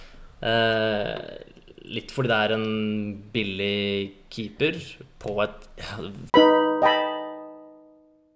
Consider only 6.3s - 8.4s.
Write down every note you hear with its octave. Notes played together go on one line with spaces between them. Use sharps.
D#4 B4 B5
D#5 G5 A5 B5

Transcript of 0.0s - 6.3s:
Eh, litt fordi det er en billig keeper på et